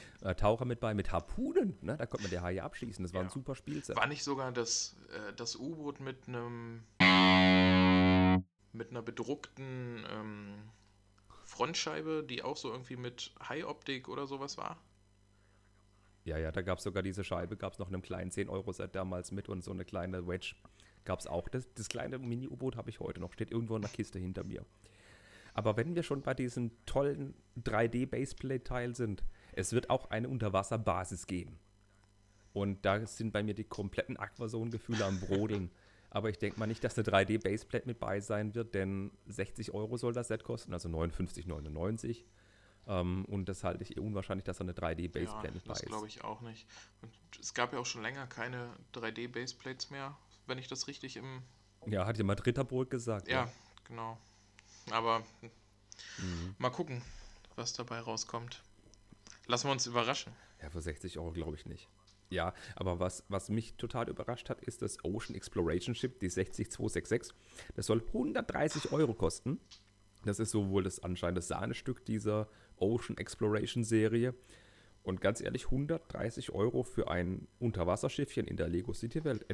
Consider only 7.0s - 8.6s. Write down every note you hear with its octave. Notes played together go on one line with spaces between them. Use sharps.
F#2